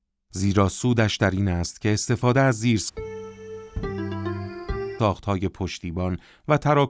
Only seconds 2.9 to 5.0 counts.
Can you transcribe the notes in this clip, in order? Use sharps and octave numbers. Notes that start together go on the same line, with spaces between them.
G2 A4
A2
G2 G4
E4
E4
F4
A2 G4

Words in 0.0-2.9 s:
زیرا سودش در این است که استفاده از